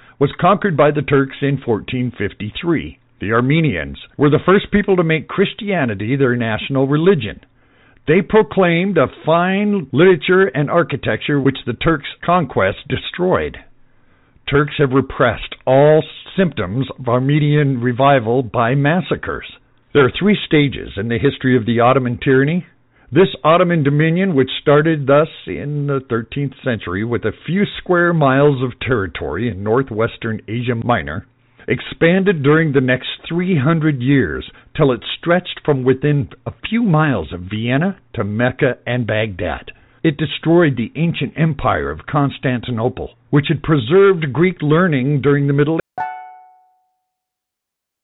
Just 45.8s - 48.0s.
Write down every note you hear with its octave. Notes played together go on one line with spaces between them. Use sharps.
F#5 A5